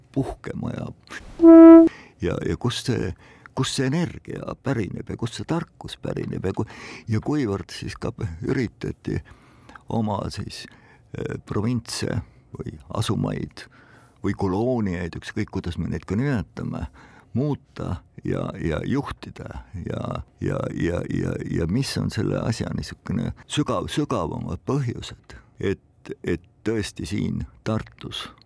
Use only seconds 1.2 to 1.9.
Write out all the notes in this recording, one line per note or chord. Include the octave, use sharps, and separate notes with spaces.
E4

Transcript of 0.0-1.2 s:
puhkema ja,